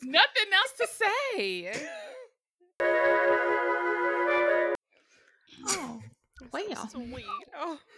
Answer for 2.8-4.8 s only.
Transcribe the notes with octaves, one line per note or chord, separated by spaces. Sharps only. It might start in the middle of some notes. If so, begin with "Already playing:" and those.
Already playing: F4 G#4 B4 C#5 D#5
C#5
D5
C#5 D#5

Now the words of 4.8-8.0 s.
Oh, wow. Sweet. Oh,